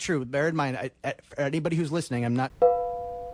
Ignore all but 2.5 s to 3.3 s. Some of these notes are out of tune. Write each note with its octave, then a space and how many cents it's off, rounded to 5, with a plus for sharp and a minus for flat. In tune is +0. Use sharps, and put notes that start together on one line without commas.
B4 +0 F5 +0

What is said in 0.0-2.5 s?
true. Bear in mind, I, I, for anybody who's listening, I'm not